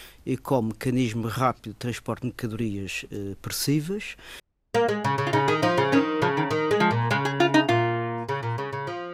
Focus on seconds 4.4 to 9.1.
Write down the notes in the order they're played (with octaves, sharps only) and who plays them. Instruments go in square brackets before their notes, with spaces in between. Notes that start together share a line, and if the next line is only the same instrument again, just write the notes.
[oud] A#3
G#3
C#3
C#3
[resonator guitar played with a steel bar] F4
[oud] C#3 [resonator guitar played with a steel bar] D#4
[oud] D#3 [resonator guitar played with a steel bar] G#4
[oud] F3 [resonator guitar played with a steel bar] D#4
[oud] C#3 [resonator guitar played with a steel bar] F4
[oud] D#3 [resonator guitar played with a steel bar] C#4
[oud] C#3 [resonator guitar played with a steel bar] F3
[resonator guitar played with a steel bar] D#3
[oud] D#3
G#3
[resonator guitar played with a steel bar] F3
[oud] A#2
[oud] C#3 [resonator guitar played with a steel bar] G#3
[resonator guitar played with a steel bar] G#4
F4
D#4
[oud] A#2 [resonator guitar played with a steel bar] F4
[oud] C#3
A#2
C#3
C#3
F3